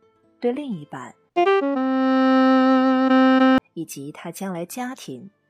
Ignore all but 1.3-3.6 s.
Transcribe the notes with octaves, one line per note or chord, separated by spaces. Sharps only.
F4
G4
C#4
C4
C4
C4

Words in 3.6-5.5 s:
以及他将来家庭